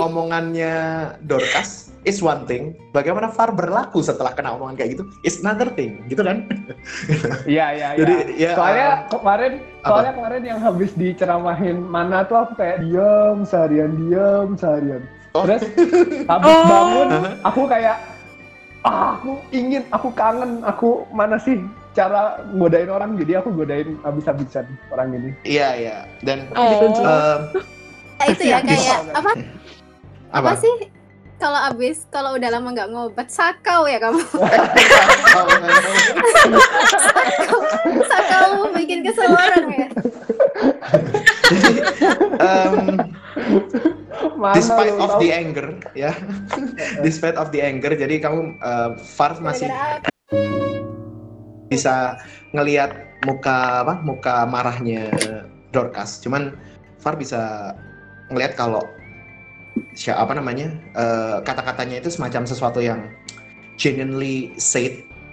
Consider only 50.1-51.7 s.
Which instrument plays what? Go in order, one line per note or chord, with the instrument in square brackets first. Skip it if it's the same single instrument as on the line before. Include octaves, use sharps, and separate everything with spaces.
[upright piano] G#2 [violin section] C#5
[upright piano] A#1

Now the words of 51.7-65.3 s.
bisa ngelihat muka apa muka marahnya Dorcas cuman Far bisa ngelihat kalau siapa namanya uh, kata-katanya itu semacam sesuatu yang genuinely said